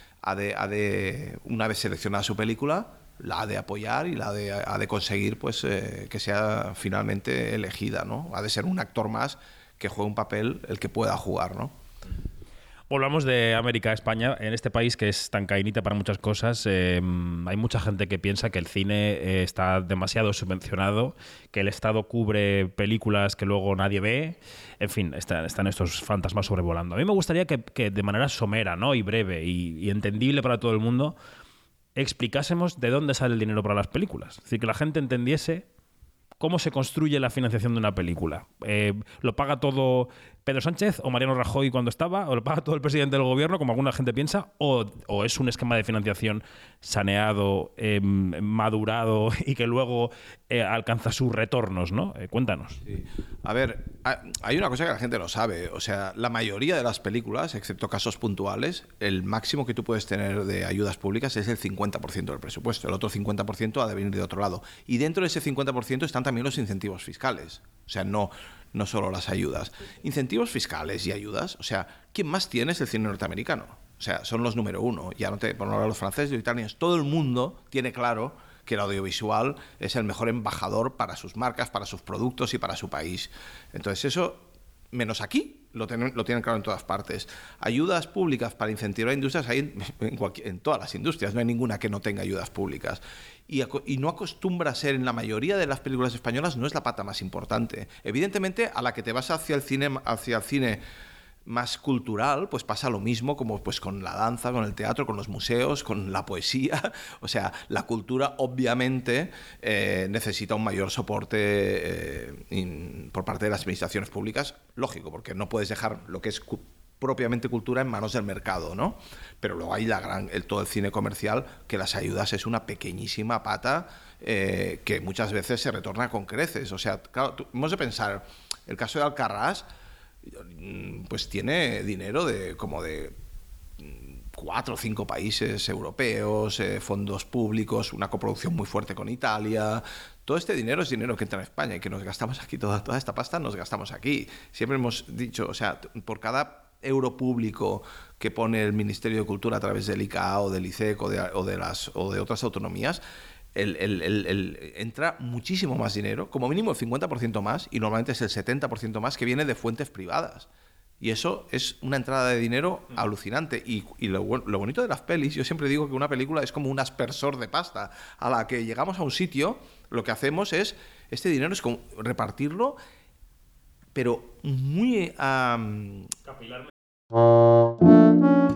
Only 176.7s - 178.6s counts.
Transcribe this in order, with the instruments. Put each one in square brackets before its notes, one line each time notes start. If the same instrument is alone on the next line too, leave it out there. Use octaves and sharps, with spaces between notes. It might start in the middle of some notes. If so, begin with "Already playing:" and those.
[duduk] A#2
[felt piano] F3 A#3 D4 [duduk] A3
[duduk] C#4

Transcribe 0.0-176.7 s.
ha de, ha de una vez seleccionada su película, la ha de apoyar y la de, ha de conseguir pues eh, que sea finalmente elegida, ¿no? Ha de ser un actor más que juegue un papel el que pueda jugar, ¿no? Volvamos de América a España. En este país que es tan cainita para muchas cosas, eh, hay mucha gente que piensa que el cine eh, está demasiado subvencionado, que el Estado cubre películas que luego nadie ve. En fin, están, estos fantasmas sobrevolando. A mí me gustaría que, de manera somera ¿no? y breve y, y entendible para todo el mundo explicásemos de dónde sale el dinero para las películas. Es decir, que la gente entendiese cómo se construye la financiación de una película. Eh, ¿Lo paga todo Pedro Sánchez o Mariano Rajoy cuando estaba? ¿O lo paga todo el presidente del gobierno, como alguna gente piensa? ¿O, es un esquema de financiación saneado, em, madurado y que luego eh, alcanza sus retornos? ¿no? Eh, cuéntanos. A ver, hay una cosa que la gente no sabe. O sea, la mayoría de las películas, excepto casos puntuales, el máximo que tú puedes tener de ayudas públicas es el 50% del presupuesto. El otro 50% ha de venir de otro lado. Y dentro de ese 50% están también los incentivos fiscales. O sea, no, no solo las ayudas. Incentivos fiscales y ayudas. O sea, ¿quién más tiene es el cine norteamericano? O sea, son los número uno. Ya no te, por no hablar los franceses, los italianos. Todo el mundo tiene claro que el audiovisual es el mejor embajador para sus marcas, para sus productos y para su país. Entonces, eso, menos aquí, lo tienen, lo tienen claro en todas partes. Ayudas públicas para incentivar industrias hay en, todas las industrias, no hay ninguna que no tenga ayudas públicas. Y, y, no acostumbra a ser en la mayoría de las películas españolas, no es la pata más importante. Evidentemente, a la que te vas hacia el cine, hacia el cine más cultural, pues pasa lo mismo como pues con la danza, con el teatro, con los museos, con la poesía. O sea, la cultura obviamente eh, necesita un mayor soporte eh, por parte de las administraciones públicas, lógico, porque no puedes dejar lo que es propiamente cultura en manos del mercado, ¿no? Pero luego hay la gran, todo el cine comercial, que las ayudas es una pequeñísima pata eh, que muchas veces se retorna con creces. O sea, hemos de pensar, el caso de Alcarrás, pues tiene dinero de como de cuatro o cinco países europeos, eh, fondos públicos, una coproducción muy fuerte con Italia. Todo este dinero es dinero que entra en España y que nos gastamos aquí, toda, toda esta pasta nos gastamos aquí. Siempre hemos dicho, o sea, por cada euro público que pone el Ministerio de Cultura a través del ICA o del ICEC o de, las, o de otras autonomías, entra muchísimo más dinero, como mínimo el 50% más, y normalmente es el 70% más que viene de fuentes privadas. Y eso es una entrada de dinero mm. alucinante. Y, lo, bonito de las pelis, yo siempre digo que una película es como un aspersor de pasta. A la que llegamos a un sitio, lo que hacemos es, este dinero es como repartirlo pero muy